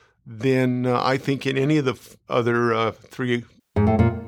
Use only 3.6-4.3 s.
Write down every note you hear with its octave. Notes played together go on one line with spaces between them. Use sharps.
G#2
A2
A#2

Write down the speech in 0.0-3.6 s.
than uh, I think in any of the f- other uh, three,